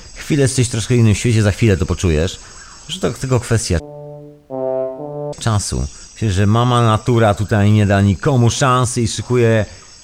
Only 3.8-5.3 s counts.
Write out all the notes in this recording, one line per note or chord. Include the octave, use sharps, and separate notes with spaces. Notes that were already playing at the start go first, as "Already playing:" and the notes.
Already playing: D3
C3
D3